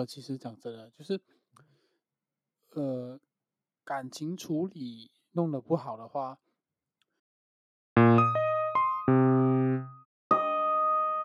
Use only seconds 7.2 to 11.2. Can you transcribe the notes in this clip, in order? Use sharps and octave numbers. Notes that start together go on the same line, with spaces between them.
A#2
D#6
D#5
C6
C3
D#5